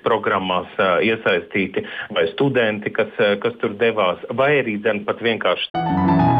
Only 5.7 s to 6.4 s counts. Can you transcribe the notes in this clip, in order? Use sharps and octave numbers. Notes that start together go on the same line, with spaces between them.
E3 F#5
A5
F#2
B5
E3 A5
B2 G#5